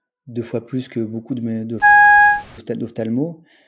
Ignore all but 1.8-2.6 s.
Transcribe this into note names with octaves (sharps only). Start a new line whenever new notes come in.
G#5